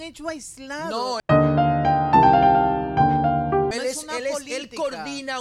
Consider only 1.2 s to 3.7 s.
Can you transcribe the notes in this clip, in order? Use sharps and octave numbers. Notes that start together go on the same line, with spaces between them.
D#2 D3 D#5
F5
G5
C2 C3 D#3 A5
G5
F5
G5
F5
D#2 D3 G5
F5
G4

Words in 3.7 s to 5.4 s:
él, es, él, él, coordina